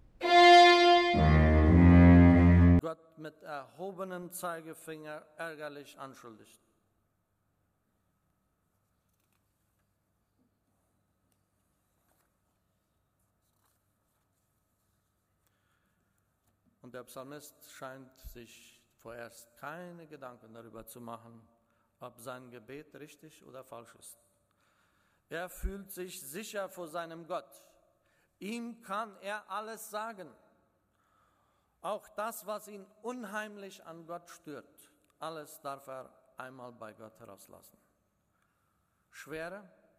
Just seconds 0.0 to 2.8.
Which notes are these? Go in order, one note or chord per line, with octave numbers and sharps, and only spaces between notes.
F4
D#2
F2
F2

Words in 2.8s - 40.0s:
Gott mit erhobenem Zeigefinger ärgerlich anschuldigt. Und der Psalmist scheint sich vorerst keine Gedanken darüber zu machen, ob sein Gebet richtig oder falsch ist. Er fühlt sich sicher vor seinem Gott. Ihm kann er alles sagen. Auch das, was ihn unheimlich an Gott stört, alles darf er einmal bei Gott herauslassen. Schwere,